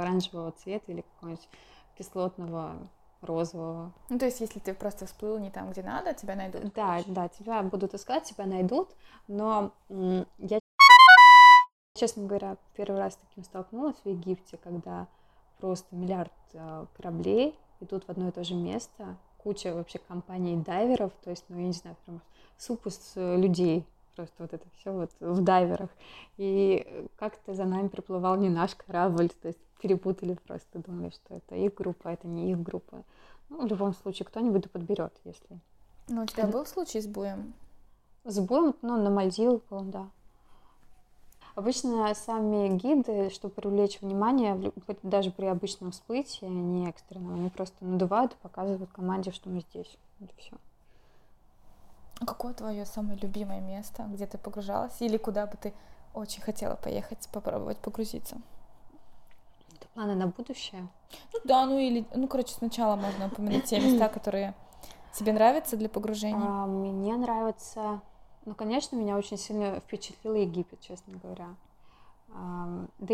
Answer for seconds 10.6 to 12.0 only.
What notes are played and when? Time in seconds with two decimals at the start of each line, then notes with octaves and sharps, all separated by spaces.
10.80 C#6
10.89 B5
10.99 C6
11.08 F#5
11.17 B5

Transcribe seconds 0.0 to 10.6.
оранжевого цвета или какого-нибудь кислотного розового. Ну, то есть, если ты просто всплыл не там, где надо, тебя найдут? Да, да, тебя будут искать, тебя найдут. Но я,